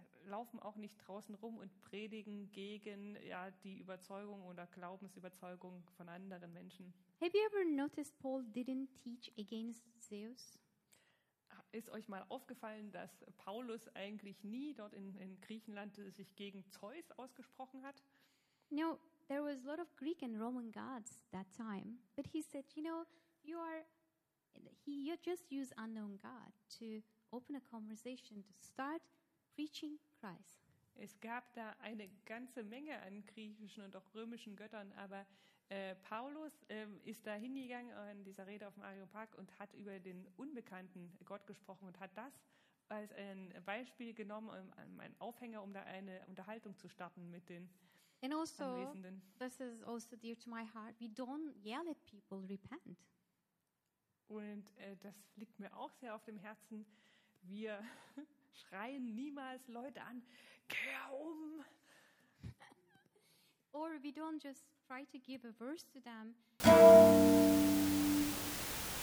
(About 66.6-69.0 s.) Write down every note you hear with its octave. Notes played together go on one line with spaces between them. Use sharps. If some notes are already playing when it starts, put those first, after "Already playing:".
G2 A#3 E4